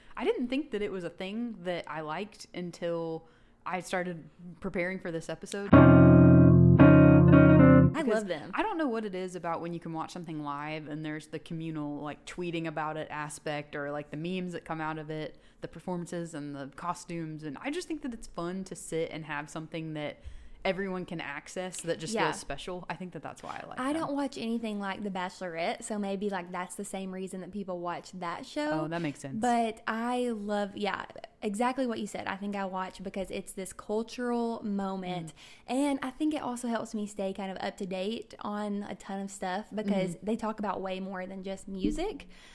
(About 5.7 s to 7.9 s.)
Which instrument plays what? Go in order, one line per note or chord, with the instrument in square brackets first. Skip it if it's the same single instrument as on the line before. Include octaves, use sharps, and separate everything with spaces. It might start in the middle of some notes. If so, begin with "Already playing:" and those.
[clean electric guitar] F2 C3 F3 C#4 D#4
F2 C#3 F3 C#4 D#4
D4
C#4 D#4
D#4
C4 D4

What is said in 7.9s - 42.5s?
I love them. I don't know what it is about when you can watch something live and there's the communal, like tweeting about it aspect or like the memes that come out of it, the performances and the costumes. And I just think that it's fun to sit and have something that everyone can access that just Yeah. feels special. I think that that's why I like it I them. don't watch anything like The Bachelorette, so maybe like that's the same reason that people watch that show. Oh, that makes sense. But I love, yeah, exactly what you said. I think I watch because it's this cultural moment, Mm-hmm. and I think it also helps me stay kind of up to date on a ton of stuff because Mm-hmm. they talk about way more than just music.